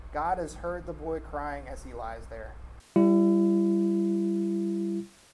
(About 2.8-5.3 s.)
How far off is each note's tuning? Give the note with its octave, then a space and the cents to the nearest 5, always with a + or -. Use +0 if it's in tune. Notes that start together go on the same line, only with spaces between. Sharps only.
G3 +0 E4 +35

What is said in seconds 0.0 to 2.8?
God has heard the boy crying as he lies there.